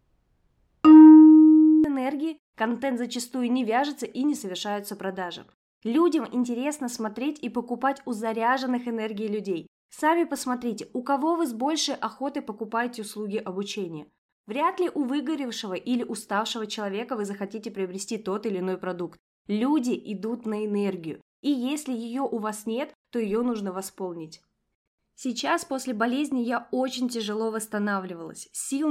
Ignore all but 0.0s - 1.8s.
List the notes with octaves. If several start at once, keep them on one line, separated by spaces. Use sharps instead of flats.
D#4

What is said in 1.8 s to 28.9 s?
энергии, контент зачастую не вяжется и не совершаются продажи. Людям интересно смотреть и покупать у заряженных энергией людей. Сами посмотрите, у кого вы с большей охотой покупаете услуги обучения. Вряд ли у выгоревшего или уставшего человека вы захотите приобрести тот или иной продукт. Люди идут на энергию, и если ее у вас нет, то ее нужно восполнить. Сейчас после болезни я очень тяжело восстанавливалась. Сил